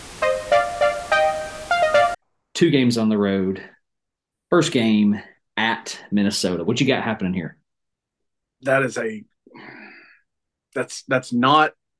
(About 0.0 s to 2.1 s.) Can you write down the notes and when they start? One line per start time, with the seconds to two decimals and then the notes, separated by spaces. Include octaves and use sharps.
0.22 C5 D#5
0.52 D5 F5
0.81 D5 F5
1.12 D#5 G5
1.71 F5
1.82 D#5
1.94 D5 F5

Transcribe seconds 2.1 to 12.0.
two games on the road. First game at Minnesota. What you got happening here? That is a that's that's not